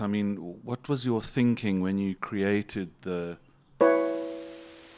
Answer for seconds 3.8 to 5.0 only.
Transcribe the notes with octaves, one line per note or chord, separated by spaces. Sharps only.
E4 B4 C#5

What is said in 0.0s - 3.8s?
I mean, what was your thinking when you created the